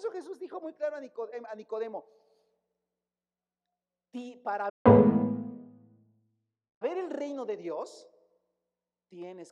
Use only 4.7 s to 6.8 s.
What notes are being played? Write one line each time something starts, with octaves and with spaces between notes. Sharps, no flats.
A2 E3 G#3 A#3 B3